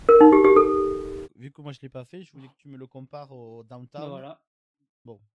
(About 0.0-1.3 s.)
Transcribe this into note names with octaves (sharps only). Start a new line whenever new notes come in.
A#4
D#4
G4
G4
A4